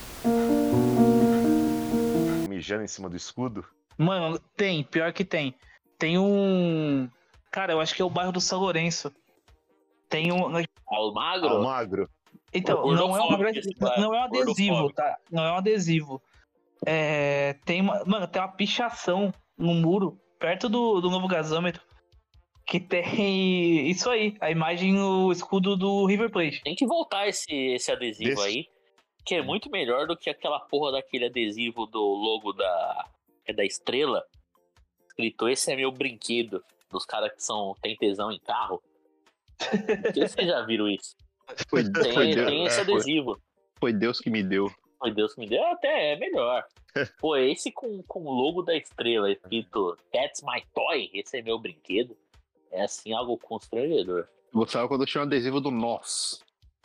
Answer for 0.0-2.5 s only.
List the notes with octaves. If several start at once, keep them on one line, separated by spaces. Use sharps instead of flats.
A#3
D4
B2
A#3
A#3
D#4
D#4
A#3
E3